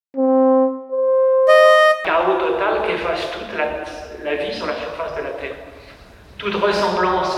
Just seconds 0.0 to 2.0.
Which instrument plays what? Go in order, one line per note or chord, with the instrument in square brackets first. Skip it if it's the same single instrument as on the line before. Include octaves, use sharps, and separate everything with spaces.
[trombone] C4
C5
[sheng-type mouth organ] D#5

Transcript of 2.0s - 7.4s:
chaos total qui efface toute la vie sur la surface de la Terre. Toute ressemblance